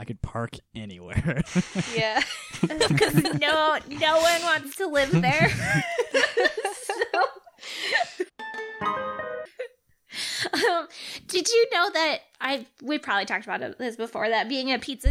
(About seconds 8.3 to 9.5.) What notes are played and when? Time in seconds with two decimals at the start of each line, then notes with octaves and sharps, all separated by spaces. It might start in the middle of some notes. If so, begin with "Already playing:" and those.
8.39 A5
8.54 A4 A5
8.81 G#3 D#4 B5 C6 D#6
8.97 C5
9.19 B4 D#5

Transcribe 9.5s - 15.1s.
um, did you know that I? We probably talked about this before. That being a pizza